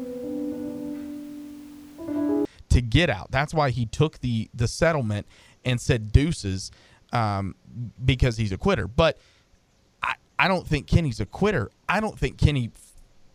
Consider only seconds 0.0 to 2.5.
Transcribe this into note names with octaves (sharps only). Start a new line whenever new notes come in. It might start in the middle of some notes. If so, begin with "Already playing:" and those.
Already playing: B3 C4
D4
D4
D4
E4
D4
E4
G#4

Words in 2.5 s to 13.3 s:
to get out. That's why he took the the settlement and said deuces um, because he's a quitter. But I, don't think Kenny's a quitter. I don't think Kenny f-